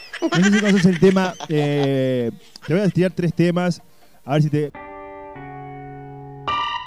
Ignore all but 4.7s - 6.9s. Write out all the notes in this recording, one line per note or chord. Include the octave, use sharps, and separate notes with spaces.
D4 G4
C#3 F#4
A#5 B5 D6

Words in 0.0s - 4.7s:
No sé si conoces el tema. eh, te voy a tirar tres temas. A ver si te.